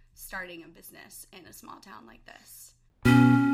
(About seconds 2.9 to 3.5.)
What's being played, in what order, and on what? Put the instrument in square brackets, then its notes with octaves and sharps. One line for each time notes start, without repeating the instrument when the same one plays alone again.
[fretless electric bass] B2 [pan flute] C#4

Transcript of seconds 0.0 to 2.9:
starting a business in a small town like this?